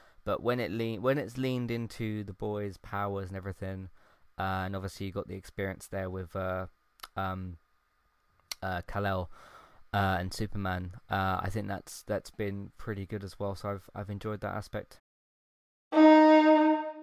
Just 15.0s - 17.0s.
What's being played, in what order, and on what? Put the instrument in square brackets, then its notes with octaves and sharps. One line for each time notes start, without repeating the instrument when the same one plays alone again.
[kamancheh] D#4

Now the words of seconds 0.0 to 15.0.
But when it lean when it's leaned into the boys' powers and everything, uh, and obviously you got the experience there with uh, um, uh, Kal-El uh, and Superman. Uh, I think that's that's been pretty good as well. So I've I've enjoyed that aspect.